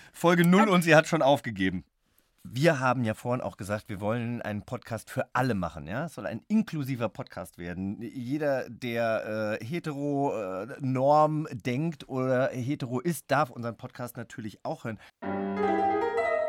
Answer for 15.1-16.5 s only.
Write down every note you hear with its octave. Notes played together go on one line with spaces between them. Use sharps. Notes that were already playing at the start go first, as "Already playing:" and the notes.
G2 G3 C#4
G#4
G4
E4
G4
G#4
A#4
E5
D#5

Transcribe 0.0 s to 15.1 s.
Folge 0 und sie hat schon aufgegeben. Wir haben ja vorhin auch gesagt, wir wollen einen Podcast für alle machen. Ja? Es soll ein inklusiver Podcast werden. Jeder, der äh, hetero-Norm denkt oder hetero ist, darf unseren Podcast natürlich auch hören.